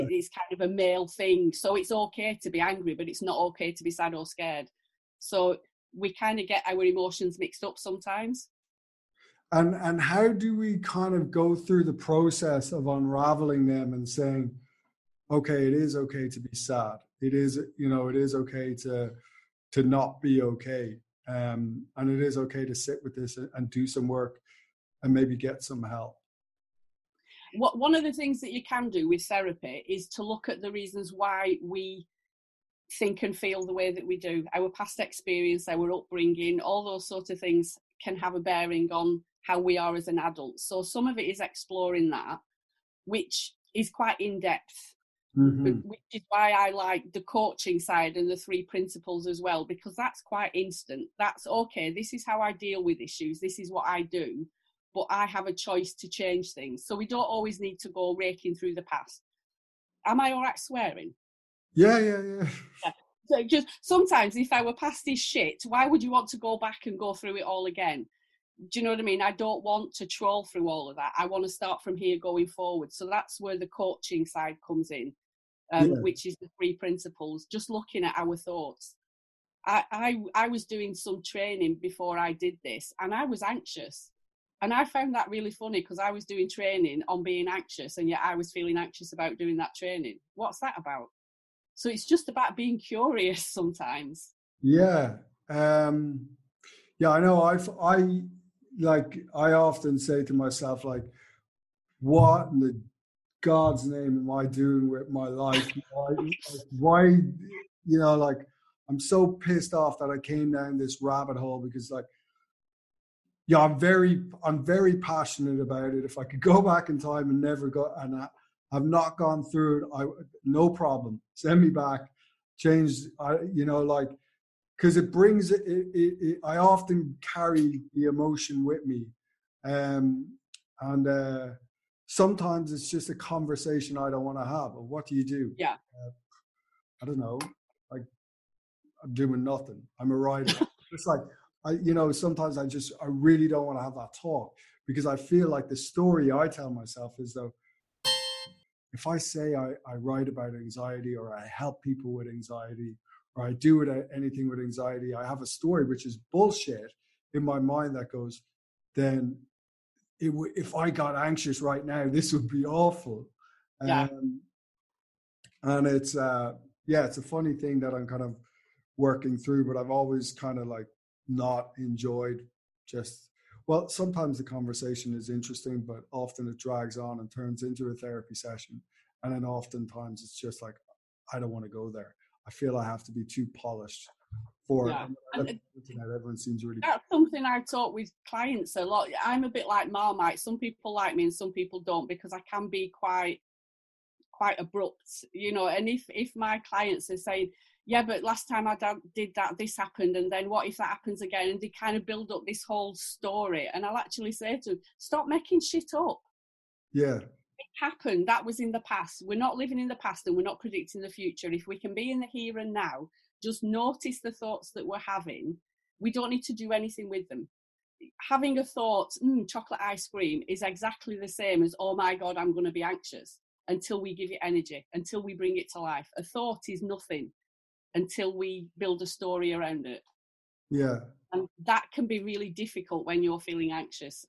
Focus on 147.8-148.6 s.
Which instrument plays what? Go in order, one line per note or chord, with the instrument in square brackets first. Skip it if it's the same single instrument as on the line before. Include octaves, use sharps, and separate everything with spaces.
[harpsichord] C5 A5 A#5 C6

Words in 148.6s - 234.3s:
if I say I, I write about anxiety or I help people with anxiety or I do it, anything with anxiety, I have a story which is bullshit in my mind that goes, then it w- if I got anxious right now, this would be awful. Yeah. Um, and it's, uh, yeah, it's a funny thing that I'm kind of working through, but I've always kind of like not enjoyed just well, sometimes the conversation is interesting, but often it drags on and turns into a therapy session. And then oftentimes it's just like, I don't want to go there. I feel I have to be too polished for yeah. it. everyone seems really. That's something I talk with clients a lot. I'm a bit like Marmite. Some people like me and some people don't because I can be quite quite abrupt, you know. And if if my clients are saying, yeah, but last time I did that, this happened, and then what if that happens again? And they kind of build up this whole story. And I'll actually say to them, stop making shit up. Yeah. It happened. That was in the past. We're not living in the past and we're not predicting the future. If we can be in the here and now, just notice the thoughts that we're having. We don't need to do anything with them. Having a thought, mm, chocolate ice cream, is exactly the same as, oh my God, I'm going to be anxious until we give it energy, until we bring it to life. A thought is nothing until we build a story around it. Yeah. And that can be really difficult when you're feeling anxious.